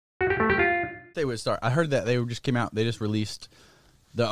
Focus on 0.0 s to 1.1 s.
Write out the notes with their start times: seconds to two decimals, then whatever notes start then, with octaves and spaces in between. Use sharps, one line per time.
0.21 F#4
0.30 G4
0.40 A3
0.50 G4
0.59 F4